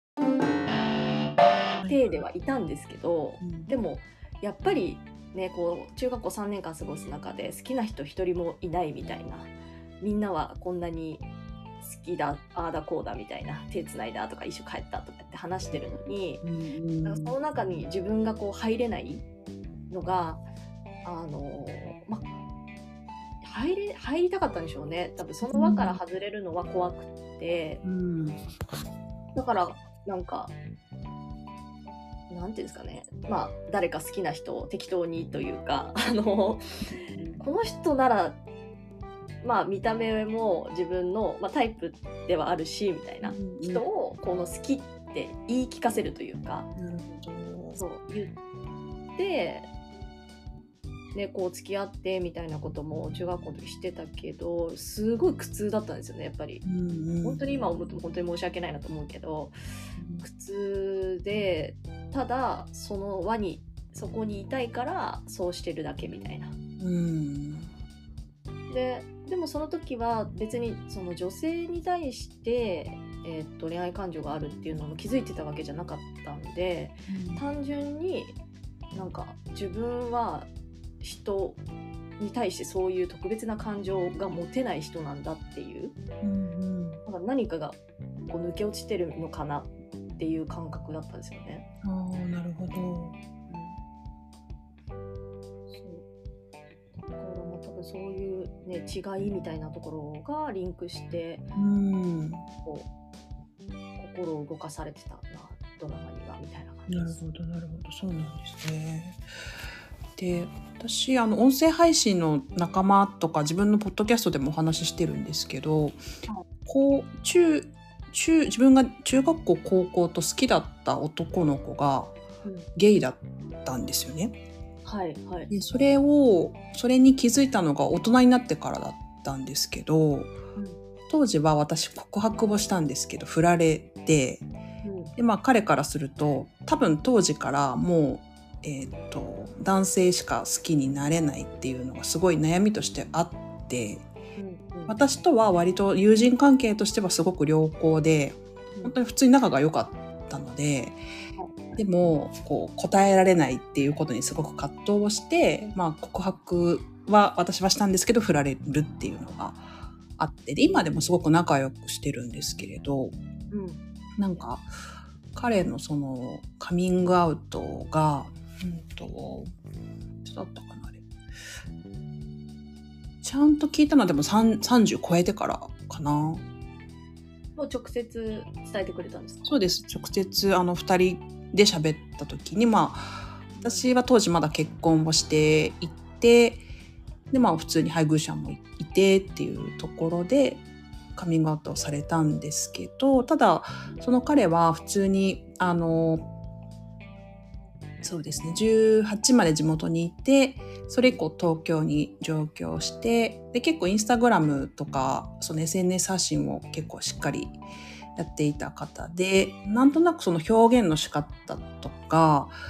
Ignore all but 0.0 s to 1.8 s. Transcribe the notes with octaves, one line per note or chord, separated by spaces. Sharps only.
C4 D4
F#1 D#3 D4
D2
G3 F4 D5 D#5 F5 F#5 A5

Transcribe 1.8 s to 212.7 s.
はい体ではいたんですけど、うんでもやっぱり ねこう中学校3年間過ごす中で好きな人一人もいないみたいな みんなはこんなに好きだああだこうだみたいな手つないだとか一緒帰ったとかって話してるのに、うんその中に自分がこう入れないのがあのま入れ入りたかったんでしょうね。多分その輪から外れるのは怖くって、うん。だからなんかなんていうんですかね。まあ誰か好きな人を適当にというかあのこの人ならまあ見た目も自分の、まあ、タイプではあるしみたいな人をこの好きって言い聞かせるというか、なるほど。そう言ってでこう付き合ってみたいなことも中学校の時してたけどすごい苦痛だったんですよねやっぱり。うんうん本当に今思っても本当に申し訳ないなと思うけど苦痛でただその輪にそこにいたいからそうしてるだけみたいな。うんででもその時は別にその女性に対して、えーっと恋愛感情があるっていうのも気づいてたわけじゃなかったんで単純になんか自分は人に対してそういう特別な感情が持てない人なんだっていううんうんなんか何かがこう抜け落ちてるのかなっていう感覚だったんですよね。ああなるほど。分そういう、ね、違いみたいなところがリンクしてうんこう心を動かされてたなドラマにはみたいな感じです。なるほどなるほどそうなんですね。で私あの音声配信の仲間とか自分のポッドキャストでもお話ししてるんですけど、こう中中自分が中学校高校と好きだった男の子がうんゲイだったんですよね。はいはい。でそれをそれに気づいたのが大人になってからだったんですけど当時は私告白をしたんですけど振られてうん。でまあ彼からすると多分当時からもう、えーっと男性しか好きになれないっていうのがすごい悩みとしてあってうんうん。私とは割と友人関係としてはすごく良好で本当に普通に仲が良かったのででもこう答えられないっていうことにすごく葛藤をして、まあ、告白は私はしたんですけど振られるっていうのがあってで今でもすごく仲良くしてるんですけれどうんなんか彼のそのカミングアウトが、うんと、いつだったかなあれ。ちゃんと聞いたのはでも3 30超えてからかな。もう直接伝えてくれたんですか？そうです。直接あの二人で喋った時に、まあ、私は当時まだ結婚をしていて、で、まあ普通に配偶者もいてっていうところでカミングアウトをされたんですけど、ただ、その彼は普通に、あの、そうですね。18まで地元にいて、それ以降東京に上京して、で、結構インスタグラムとか、その SNS 発信も結構しっかり やっていた方で、なんとなくその表現の仕方とか、